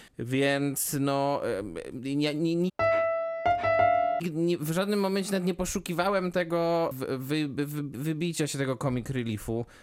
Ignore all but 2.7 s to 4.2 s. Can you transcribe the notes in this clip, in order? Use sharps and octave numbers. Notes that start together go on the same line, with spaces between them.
E5
F5
E5
F5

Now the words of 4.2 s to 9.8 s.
w żadnym momencie nawet nie poszukiwałem tego wy, wy, wy, wybicia się tego comic reliefu.